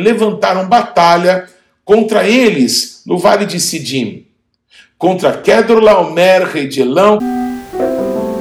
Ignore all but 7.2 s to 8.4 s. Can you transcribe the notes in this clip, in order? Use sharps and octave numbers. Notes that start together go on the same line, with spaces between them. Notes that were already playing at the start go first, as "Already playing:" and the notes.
Already playing: B3 G4
F#4
C4 E4
G3 B3
A3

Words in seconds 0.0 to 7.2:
levantaram batalha contra eles no vale de Sidim contra Kedorlaomer, rei de Elão,